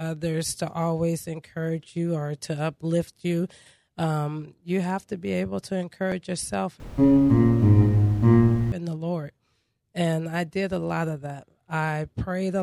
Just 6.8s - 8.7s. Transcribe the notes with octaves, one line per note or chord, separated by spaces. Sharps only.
C#3
A#2
G#2
A#2